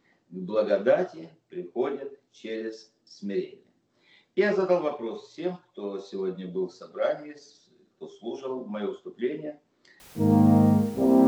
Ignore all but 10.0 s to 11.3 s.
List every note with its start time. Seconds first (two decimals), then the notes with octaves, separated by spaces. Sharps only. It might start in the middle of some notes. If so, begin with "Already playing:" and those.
10.18 G#2 D#3 A#3
10.96 C2 C3 G3 A#3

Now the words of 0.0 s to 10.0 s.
К благодати приходят через смирение. Я задал вопрос всем, кто сегодня был в собрании, кто слушал мое выступление,